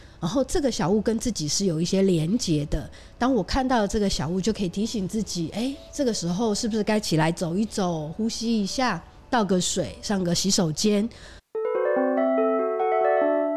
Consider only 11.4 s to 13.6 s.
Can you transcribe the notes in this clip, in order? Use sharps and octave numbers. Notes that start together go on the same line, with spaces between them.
A4
B4
F#4 C5
D5
C4
C4 E5
A4
F#4
A4 F#5
E5
F#4 D5
D4 E5